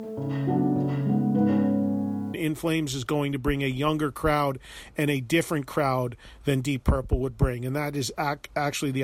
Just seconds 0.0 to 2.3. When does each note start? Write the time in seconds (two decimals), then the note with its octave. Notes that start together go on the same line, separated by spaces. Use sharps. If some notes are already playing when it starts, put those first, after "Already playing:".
Already playing: A3 A4
0.17 C#3
0.47 F#3 B3 D4
0.76 C#3
1.06 G#3 B3
1.34 G#2 B3 B4
1.49 C#4 C#5